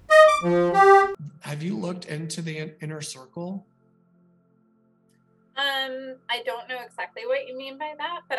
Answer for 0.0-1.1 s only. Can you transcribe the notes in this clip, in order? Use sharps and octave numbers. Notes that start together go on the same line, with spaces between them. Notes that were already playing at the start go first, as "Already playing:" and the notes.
D#5
D6
F3
G4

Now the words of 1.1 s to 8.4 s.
Have you looked into the inner circle? Um, I don't know exactly what you mean by that, but